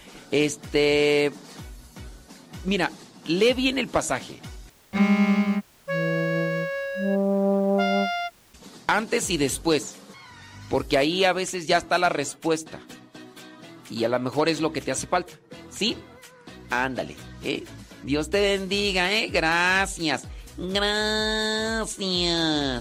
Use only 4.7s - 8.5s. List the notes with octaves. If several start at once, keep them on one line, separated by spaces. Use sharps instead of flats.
G3 G#3
E3 C#5
G3
F5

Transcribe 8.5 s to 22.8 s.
antes y después, porque ahí a veces ya está la respuesta. Y a lo mejor es lo que te hace falta. ¿Sí? Ándale. ¿eh? Dios te bendiga, ¿eh? Gracias. Gracias.